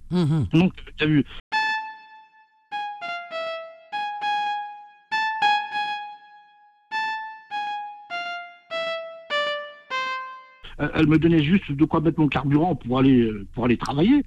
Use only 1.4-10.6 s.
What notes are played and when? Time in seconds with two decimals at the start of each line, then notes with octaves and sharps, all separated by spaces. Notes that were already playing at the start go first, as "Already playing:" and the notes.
1.53 A5
2.72 G#5
3.02 F5
3.32 E5
3.93 G#5
4.22 G#5
5.12 A5
5.42 G#5
5.72 G#5
6.92 A5
7.52 G#5
8.11 F5
8.72 E5
9.31 D5
9.91 C5